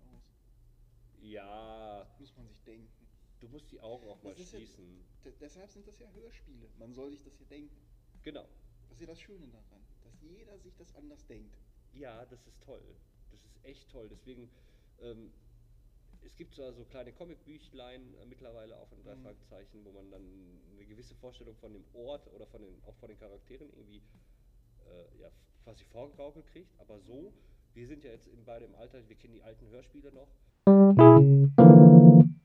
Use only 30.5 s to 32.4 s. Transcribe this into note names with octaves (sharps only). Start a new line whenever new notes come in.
G3
B2 E4 G#4
C#3
D3 E3 F3 A#3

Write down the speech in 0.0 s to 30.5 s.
aus. Ja, Muss man sich denken. du musst die Augen auch mal Das ja- schließen. de- deshalb sind das ja Hörspiele. Man soll sich das ja denken. Genau. Das ist ja das Schöne daran, dass jeder sich das anders denkt. Ja, das ist toll. Das ist echt toll. Deswegen, ähm, es gibt zwar so kleine Comicbüchlein äh, mittlerweile auch in drei Mhm. Fragezeichen, wo man dann eine gewisse Vorstellung von dem Ort oder von den, auch von den Charakteren irgendwie äh, ja, quasi vorgegaukelt kriegt. Aber so, wir sind ja jetzt in beide im Alter, wir kennen die alten Hörspiele noch